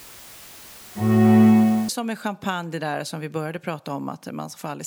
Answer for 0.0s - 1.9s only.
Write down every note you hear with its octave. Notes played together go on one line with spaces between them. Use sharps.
A2 A3 F#4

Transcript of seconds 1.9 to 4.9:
som med champagne det där som vi började prata om att man får aldrig